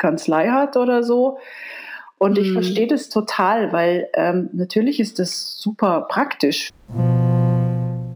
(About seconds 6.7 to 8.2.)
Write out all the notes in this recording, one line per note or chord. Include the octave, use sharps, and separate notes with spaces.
B2 F3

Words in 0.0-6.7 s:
Kanzlei hat oder so. Und ich mhm. verstehe das total, weil ähm, natürlich ist das super praktisch